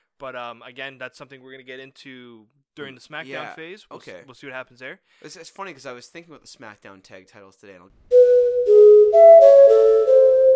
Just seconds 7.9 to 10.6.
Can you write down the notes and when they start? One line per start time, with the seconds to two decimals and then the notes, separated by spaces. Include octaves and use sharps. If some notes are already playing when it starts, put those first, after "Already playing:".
8.12 B4
8.67 G#4
9.13 E5
9.41 C#5
9.69 A4
10.06 C5